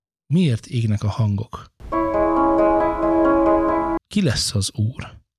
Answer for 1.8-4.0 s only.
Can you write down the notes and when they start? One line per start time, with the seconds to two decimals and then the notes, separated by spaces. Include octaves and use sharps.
1.92 E4 C#5
2.14 G#3
2.36 C#4
2.58 G#3
2.80 E4
3.02 G#3
3.25 C#4
3.46 G#3
3.68 E4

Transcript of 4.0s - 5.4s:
Ki lesz az úr?